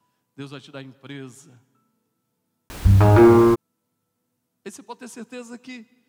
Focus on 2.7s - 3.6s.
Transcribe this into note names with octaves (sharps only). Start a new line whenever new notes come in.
G2
G#2
A#2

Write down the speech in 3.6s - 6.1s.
E você pode ter certeza que,